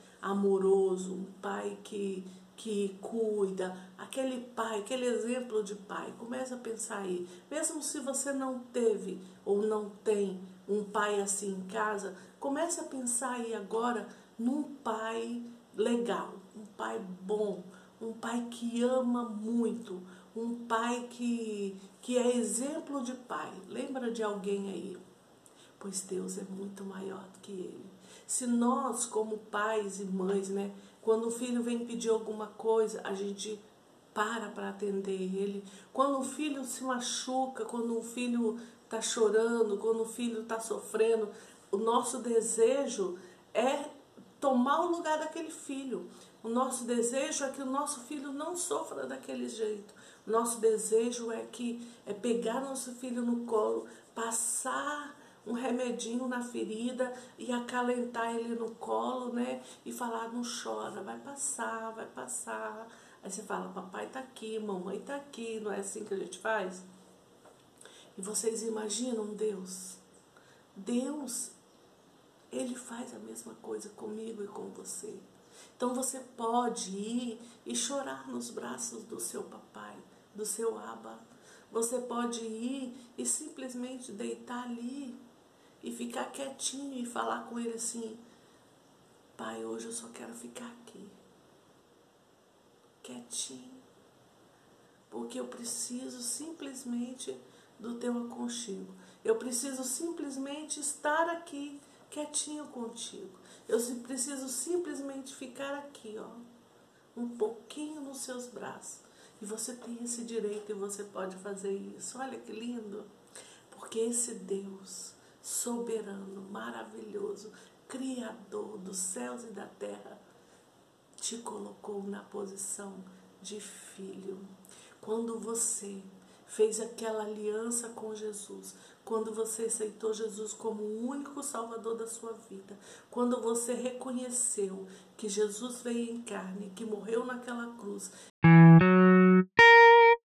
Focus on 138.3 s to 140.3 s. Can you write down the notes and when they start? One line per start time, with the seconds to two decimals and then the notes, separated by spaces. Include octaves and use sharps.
138.44 E3
138.81 F#3
139.59 A#4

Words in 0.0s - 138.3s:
amoroso, um pai que que cuida, aquele pai, aquele exemplo de pai. Começa a pensar aí. Mesmo se você não teve ou não tem um pai assim em casa, comece a pensar aí agora num pai legal, um pai bom, um pai que ama muito, um pai que, que é exemplo de pai. Lembra de alguém aí? Pois Deus é muito maior do que ele. Se nós, como pais e mães, né, quando o filho vem pedir alguma coisa, a gente para para atender ele. Quando o filho se machuca, quando o filho está chorando, quando o filho está sofrendo, o nosso desejo é tomar o lugar daquele filho. O nosso desejo é que o nosso filho não sofra daquele jeito. O nosso desejo é que é pegar nosso filho no colo, passar um remedinho na ferida e acalentar ele no colo, né? E falar, não chora, vai passar, vai passar. Aí você fala, papai tá aqui, mamãe tá aqui, não é assim que a gente faz? E vocês imaginam Deus? Deus, Ele faz a mesma coisa comigo e com você. Então você pode ir e chorar nos braços do seu papai, do seu aba. Você pode ir e simplesmente deitar ali e ficar quietinho e falar com ele assim: Pai, hoje eu só quero ficar aqui, quietinho, porque eu preciso simplesmente do teu aconchego. Eu preciso simplesmente estar aqui quietinho contigo. Eu preciso simplesmente ficar aqui, ó, um pouquinho nos seus braços. E você tem esse direito e você pode fazer isso. Olha que lindo. Porque esse Deus soberano, maravilhoso, criador dos céus e da terra, te colocou na posição de filho. Quando você fez aquela aliança com Jesus, quando você aceitou Jesus como o único Salvador da sua vida, quando você reconheceu que Jesus veio em carne, que morreu naquela cruz,